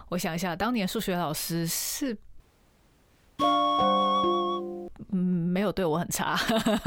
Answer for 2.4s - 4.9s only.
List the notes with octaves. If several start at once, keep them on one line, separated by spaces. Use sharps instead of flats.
D4 D5 F5 C#6
G3 C5 F#5
F4